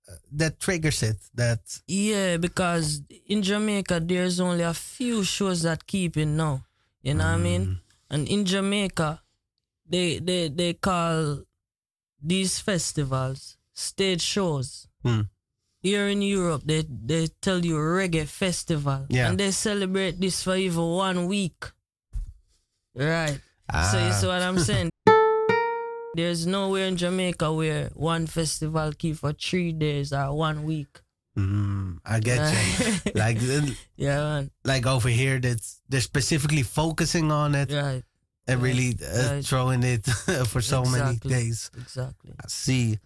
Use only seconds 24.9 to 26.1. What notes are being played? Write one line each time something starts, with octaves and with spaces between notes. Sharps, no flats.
A4
A#4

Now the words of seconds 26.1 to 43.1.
There's nowhere in Jamaica where one festival keep for three days or one week. Mm, I get you. like Yeah, man. like over here, that's they're specifically focusing on it Right. and really uh, right. throwing it for so many days. Exactly. I see.